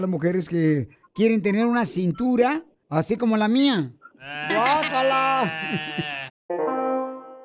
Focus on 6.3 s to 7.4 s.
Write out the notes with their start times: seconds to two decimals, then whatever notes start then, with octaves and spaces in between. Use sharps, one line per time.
6.49 F3
6.58 D#3
6.67 C4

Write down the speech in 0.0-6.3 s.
las mujeres que quieren tener una cintura, así como la mía. ¡Guácala!